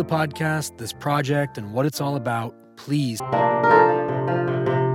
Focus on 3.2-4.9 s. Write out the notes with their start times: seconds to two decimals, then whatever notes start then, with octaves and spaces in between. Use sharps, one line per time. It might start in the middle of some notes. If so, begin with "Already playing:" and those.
Already playing: C3 C4
3.32 F3 A#3 D4
3.51 C3
3.63 A#4
3.70 F3 A4 C5
3.89 F3
4.08 C3
4.27 F3
4.47 C3
4.66 C3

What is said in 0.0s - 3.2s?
podcast, this project, and what it's all about, please